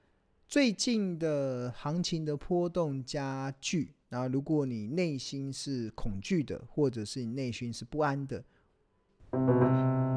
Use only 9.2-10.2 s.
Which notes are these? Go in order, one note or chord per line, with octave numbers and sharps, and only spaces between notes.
C3
B2
C3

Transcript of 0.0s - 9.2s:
最近的行情的波动加剧，然后如果你内心是恐惧的，或者是你内心是不安的，